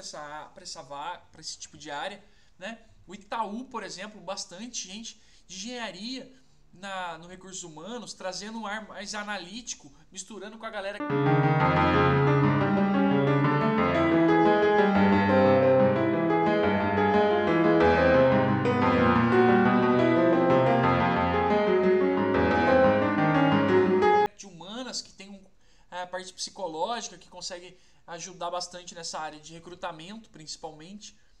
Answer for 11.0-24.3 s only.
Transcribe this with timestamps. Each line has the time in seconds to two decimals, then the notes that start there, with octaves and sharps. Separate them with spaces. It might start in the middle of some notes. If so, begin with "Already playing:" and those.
Already playing: D4
11.10 C#3
11.26 D#3
11.43 D#3
11.60 F2
11.76 F2
11.93 C#3
12.10 C#3
12.27 D4
12.43 G#2
12.61 G3
12.77 G3
12.94 C#4
13.11 C#3
13.27 D4
13.44 D3
13.61 A3
13.78 F2
13.95 E4
14.12 E3
14.28 G#4
14.45 G#3
14.62 G#4
14.78 G3
14.95 G2
15.12 G2
15.29 C4
15.46 C3
15.63 C4
15.79 G#2
15.96 E4
16.13 E3
16.30 G#4
16.46 G#3
16.63 G2
16.80 G2
16.97 G#4
17.14 G#3
17.31 F4
17.47 E3
17.64 G#3
17.80 E2
17.97 C4
18.14 C3
18.32 G#2
18.48 G#2
18.65 B3
18.82 F2
18.98 A#2
19.15 A#2
19.32 F#4
19.49 G3
19.65 B2
19.82 B2
19.99 E4
20.16 F3
20.33 C4
20.50 C3
20.66 A#3
20.83 F2
21.00 F2
21.16 F2
21.33 G#4
21.50 G#3
21.67 F#3
21.83 F#3
22.01 C#4
22.17 G#2
22.34 E2
22.51 E2
22.67 C4
22.84 G#2
23.02 D4
23.18 D#3
23.35 C#4
23.52 G#2
23.68 F#3
23.85 F#3
24.02 G#4